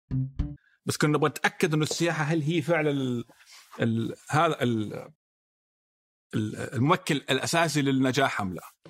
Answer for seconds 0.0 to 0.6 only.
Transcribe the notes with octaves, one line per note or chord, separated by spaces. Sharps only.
C3
D3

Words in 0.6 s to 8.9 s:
بس كنا نبغى نتأكد إنه السياحة هل هي فعلا ال... ال... هذا ال... ال- الممكن الأساسي للنجاح أم لا.